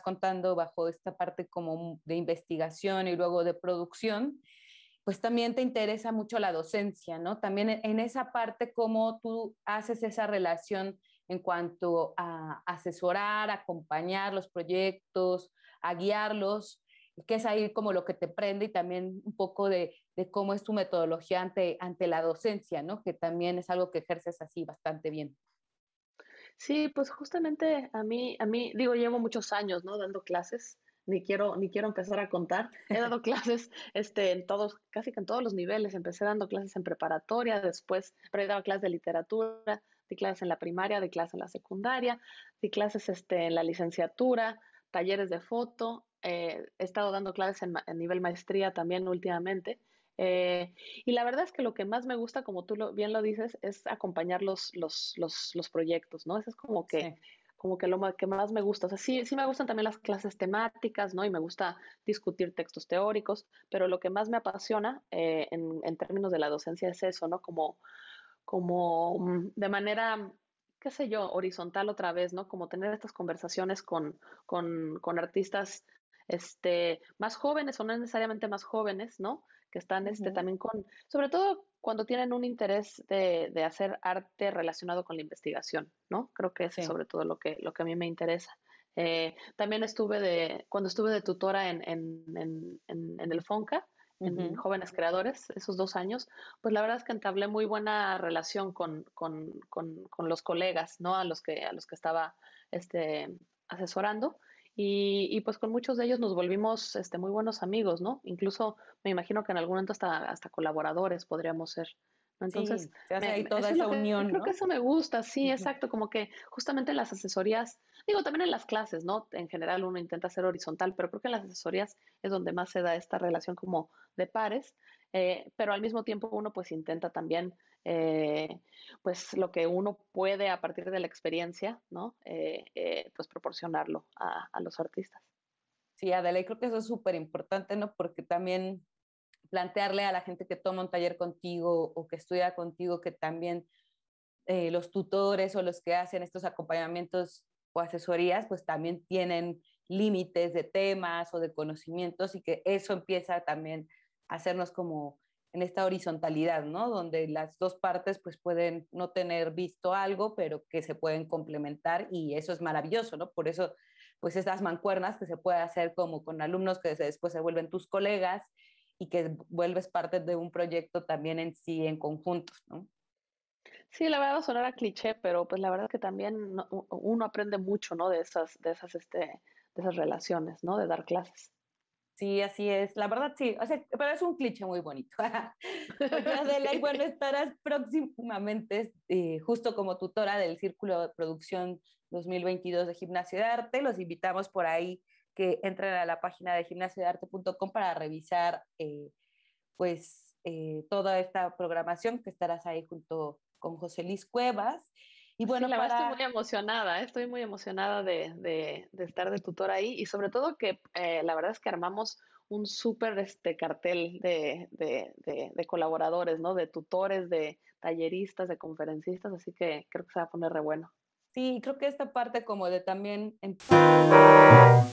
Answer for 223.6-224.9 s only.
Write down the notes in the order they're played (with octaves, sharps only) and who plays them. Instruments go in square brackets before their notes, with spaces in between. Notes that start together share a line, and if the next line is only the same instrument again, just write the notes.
[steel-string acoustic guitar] D#3 D#4 F4 [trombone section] C4 B4
[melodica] F#3 C#5 [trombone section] G3 A#4 B4
[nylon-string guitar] B2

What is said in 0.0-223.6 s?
contando bajo esta parte como de investigación y luego de producción, pues también te interesa mucho la docencia, ¿no? También en esa parte, cómo tú haces esa relación en cuanto a asesorar, acompañar los proyectos, a guiarlos, que es ahí como lo que te prende y también un poco de, de, cómo es tu metodología ante, ante la docencia, ¿no? Que también es algo que ejerces así bastante bien. Sí, pues justamente a mí, a mí, digo, llevo muchos años, ¿no? Dando clases, ni quiero, ni quiero empezar a contar. He dado clases, este, en todos, casi que en todos los niveles. Empecé dando clases en preparatoria, después, pero he dado clases de literatura, di clases en la primaria, di clases en la secundaria, di clases, este, en la licenciatura, talleres de foto, eh, he estado dando clases en, nivel maestría también últimamente. Eh, y la verdad es que lo que más me gusta, como tú bien lo dices, es acompañar los, los, los, proyectos, ¿no? Eso es como que, como que lo que más me gusta. O sea, sí, sí me gustan también las clases temáticas, ¿no? Y me gusta discutir textos teóricos, pero lo que más me apasiona eh, en, en, términos de la docencia es eso, ¿no? Como, como mm, de manera qué sé yo, horizontal otra vez, ¿no? Como tener estas conversaciones con, con, con artistas este, más jóvenes o no necesariamente más jóvenes, ¿no? Que están este, también con, sobre todo cuando tienen un interés de, de, hacer arte relacionado con la investigación, ¿no? Creo que es sobre todo lo que, lo que a mí me interesa. Eh, también estuve de, cuando estuve de tutora en, en, en, en el FONCA, en Jóvenes Creadores, esos dos años, pues la verdad es que entablé muy buena relación con, con, con, con los colegas, ¿no? A los que, a los que estaba este, asesorando. Y, pues con muchos de ellos nos volvimos este, muy buenos amigos, ¿no? Incluso me imagino que en algún momento hasta, hasta colaboradores podríamos ser. Entonces, sí, toda esa unión. Creo que eso me gusta, sí, exacto, como que justamente en las asesorías, digo, también en las clases, ¿no? En general uno intenta ser horizontal, pero creo que en las asesorías es donde más se da esta relación como de pares, eh, pero al mismo tiempo uno pues intenta también, eh, pues lo que uno puede a partir de la experiencia, ¿no? Eh, pues proporcionarlo a, a los artistas. Sí, Adela, y creo que eso es súper importante, ¿no? Porque también plantearle a la gente que toma un taller contigo o que estudia contigo que también eh, los tutores o los que hacen estos acompañamientos o asesorías, pues también tienen límites de temas o de conocimientos y que eso empieza también a hacernos como en esta horizontalidad, ¿no? Donde las dos partes pues pueden no tener visto algo, pero que se pueden complementar y eso es maravilloso, ¿no? Por eso pues estas mancuernas que se puede hacer como con alumnos que después se vuelven tus colegas y que vuelves parte de un proyecto también en sí, en conjuntos, ¿no? Sí, la verdad sonará cliché, pero pues la verdad que también uno aprende mucho, ¿no? De esas, de esas, este, de esas relaciones, ¿no? De dar clases. Sí, así es. La verdad, sí. O sea, pero es un cliché muy bonito. Adela, bueno, estarás próximamente eh, justo como tutora del Círculo de Producción 2022 de Gimnasia de Arte. Los invitamos por ahí que entren a la página de gimnasiadearte.com para revisar eh, pues eh, toda esta programación que estarás ahí junto con José Luis Cuevas. Y bueno, la verdad estoy muy emocionada, ¿eh? estoy muy emocionada de, estar de tutor ahí y sobre todo que la verdad es que armamos un súper este, cartel de, de, colaboradores, ¿no? De tutores, de talleristas, de conferencistas, así que creo que se va a poner re bueno. Sí, creo que esta parte como de también